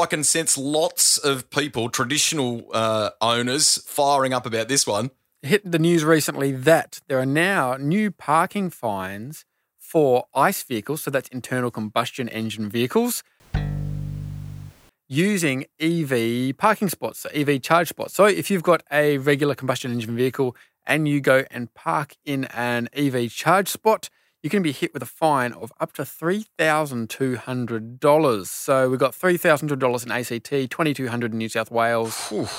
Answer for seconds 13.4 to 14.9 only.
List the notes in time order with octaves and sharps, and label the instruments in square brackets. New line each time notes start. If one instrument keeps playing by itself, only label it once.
[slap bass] G1 D3